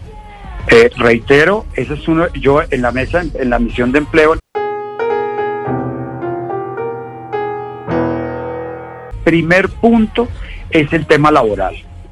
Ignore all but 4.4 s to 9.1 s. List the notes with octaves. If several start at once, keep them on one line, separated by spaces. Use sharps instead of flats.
G#4
A#4
G#4
G#4
E1 E2 C3 G4
F4
G4
A#4
G#4
E1 E2 E3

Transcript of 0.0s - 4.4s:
Eh, reitero, ese es uno, yo en la mesa, en la misión de empleo, el